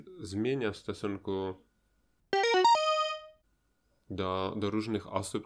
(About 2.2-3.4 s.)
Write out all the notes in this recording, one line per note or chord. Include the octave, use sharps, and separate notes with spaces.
G4
A#4
F#4
A#5
D#5